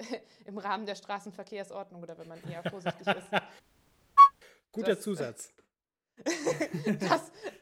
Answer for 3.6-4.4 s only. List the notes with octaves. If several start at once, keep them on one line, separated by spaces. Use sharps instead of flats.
C#6